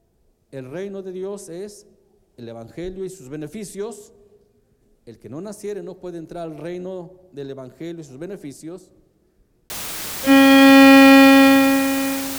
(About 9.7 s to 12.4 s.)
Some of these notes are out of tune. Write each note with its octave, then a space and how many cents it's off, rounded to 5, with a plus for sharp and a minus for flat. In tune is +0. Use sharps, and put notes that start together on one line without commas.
C#4 -35